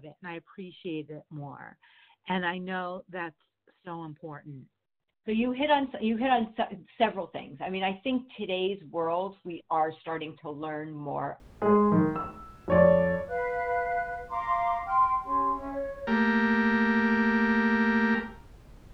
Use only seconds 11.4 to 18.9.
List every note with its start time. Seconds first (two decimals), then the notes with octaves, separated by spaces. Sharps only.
11.62 G#3 G#4
11.92 D#3
12.16 E6
12.68 F2 C#5 D5
13.29 B4 F5 F#6
14.29 F5 A#5 C6 D6
14.85 G5 C6 F6
15.24 C#4 G4 C6
15.56 C#4 E5
15.70 C#5
16.07 A3 A#3 G4 A#4